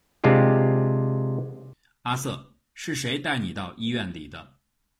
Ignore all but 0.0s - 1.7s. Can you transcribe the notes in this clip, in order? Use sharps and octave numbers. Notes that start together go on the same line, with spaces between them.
C3 G#3 D4 F4 G4